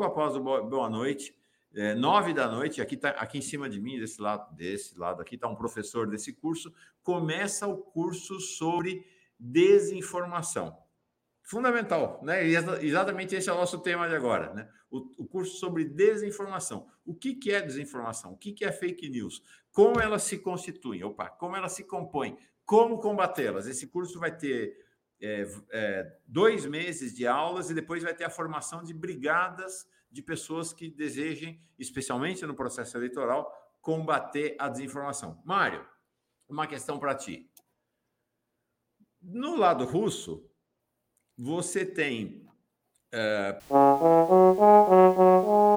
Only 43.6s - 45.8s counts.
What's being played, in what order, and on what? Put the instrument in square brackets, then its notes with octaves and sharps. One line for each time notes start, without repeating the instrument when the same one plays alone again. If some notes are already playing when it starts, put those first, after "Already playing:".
[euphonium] C#3
E3
F#3
G#3
F#3
F#3
G#3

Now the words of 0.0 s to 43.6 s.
após o Boa Noite, é, nove da noite, aqui, tá, aqui em cima de mim, desse lado, desse lado aqui, está um professor desse curso, começa o curso sobre desinformação. Fundamental, né? Exatamente esse é o nosso tema de agora, né? O, o curso sobre desinformação. O que, que é desinformação? O que, que é fake news? Como elas se constituem? Opa, como elas se compõem? Como combatê-las? Esse curso vai ter é, é, dois meses de aulas e depois vai ter a formação de brigadas de pessoas que desejem, especialmente no processo eleitoral, combater a desinformação. Mário, uma questão para ti. No lado russo, você tem, uh,